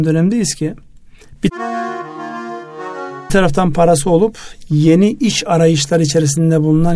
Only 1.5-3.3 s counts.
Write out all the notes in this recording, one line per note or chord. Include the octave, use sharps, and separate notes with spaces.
F4
A#3 F#4
F4
D#3
D#3
A#3 F4
F4
D#3
D#3
F#3 F#4
C#4
C#3